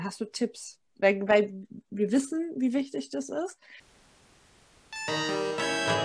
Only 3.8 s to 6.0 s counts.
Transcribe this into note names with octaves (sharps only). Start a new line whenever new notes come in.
A5 A6
D#3 A#5 B5
G3
C#4 E4 E5 G6 G#6
A2 E3 G#4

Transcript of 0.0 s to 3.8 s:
Hast du Tipps? Weil, weil wir wissen, wie wichtig das ist,